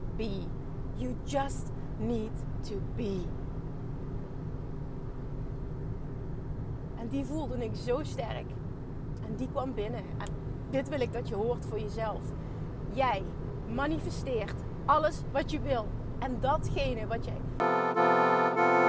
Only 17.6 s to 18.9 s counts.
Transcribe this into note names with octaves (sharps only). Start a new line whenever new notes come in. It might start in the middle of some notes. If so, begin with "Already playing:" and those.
Already playing: C3 F3 B3 F4 A4
C3 F3 B3 F4 A4
C3 F3 B3 F4 A4